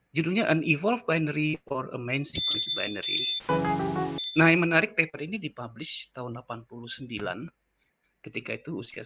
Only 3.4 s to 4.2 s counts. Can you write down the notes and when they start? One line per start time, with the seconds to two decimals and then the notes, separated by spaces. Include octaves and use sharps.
3.49 F#2 C#3 E3 B4
3.65 G#4
3.79 G4
3.96 C#3 E3 F#4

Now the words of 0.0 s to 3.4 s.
Judulnya An Evolved Binary or a Main Sequence Binary.